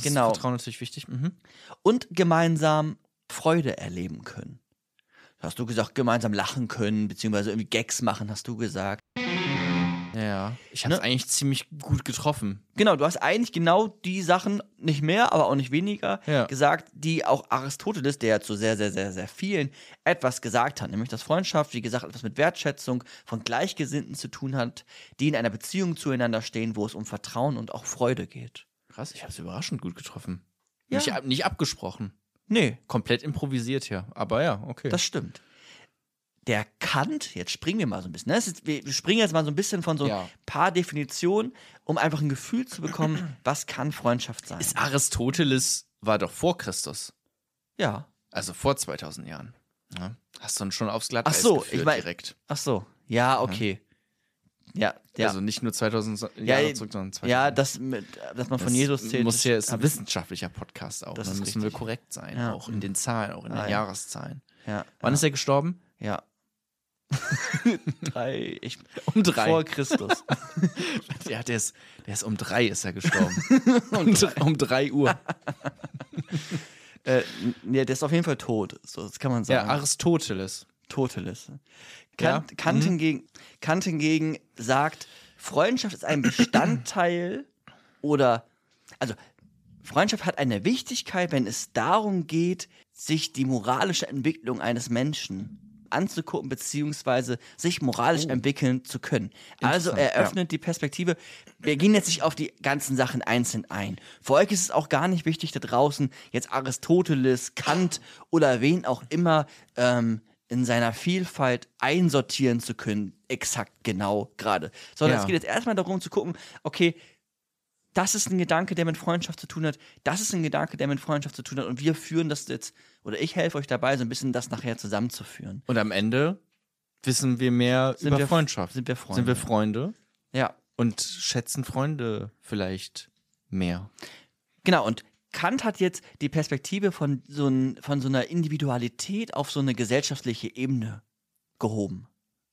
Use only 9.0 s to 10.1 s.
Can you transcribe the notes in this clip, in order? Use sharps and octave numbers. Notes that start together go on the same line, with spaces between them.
B3
F3
F#3
C#3
F2